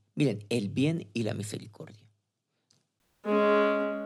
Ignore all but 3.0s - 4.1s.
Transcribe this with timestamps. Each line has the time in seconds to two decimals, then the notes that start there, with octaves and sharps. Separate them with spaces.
3.25 G#3 C#4